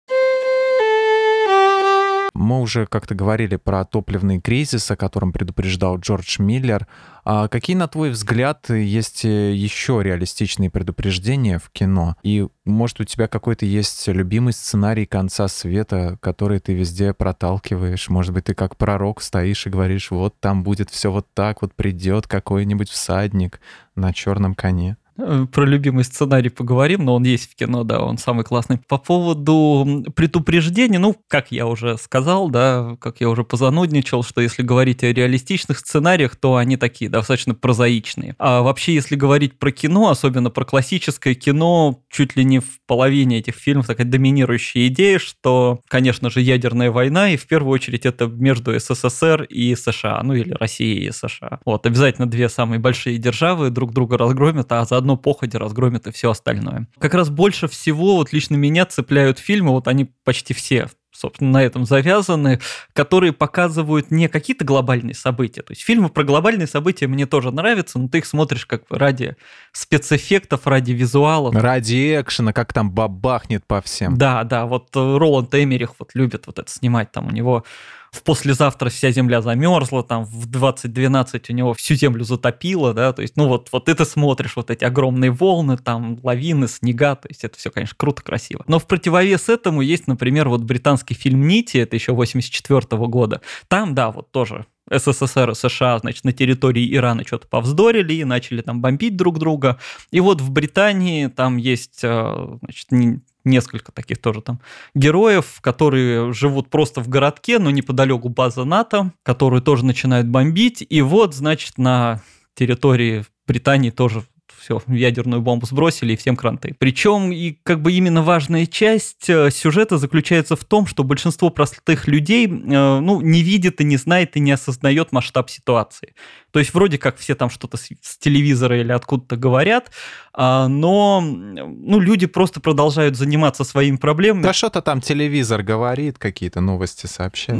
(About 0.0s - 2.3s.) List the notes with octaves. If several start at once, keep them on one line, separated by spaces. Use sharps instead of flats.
C5
C5
A4
G4
G4